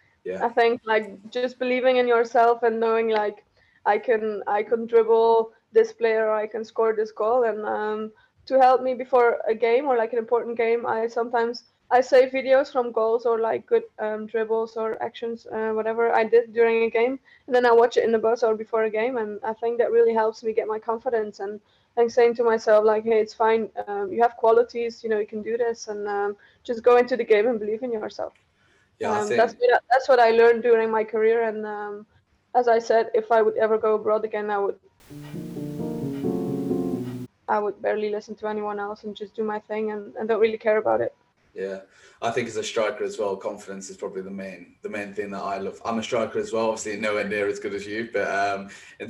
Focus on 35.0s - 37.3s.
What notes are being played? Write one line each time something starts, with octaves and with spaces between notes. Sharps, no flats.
D3
F3 A#3 D#4
D3
F3 A#3 D#4
C#3
F#3 A3 C4 F4
C#3
F#3 A3 C4 F4
B2